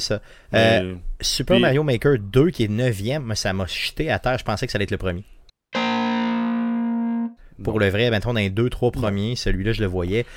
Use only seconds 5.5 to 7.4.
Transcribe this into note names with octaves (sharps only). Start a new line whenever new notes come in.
A#3 C5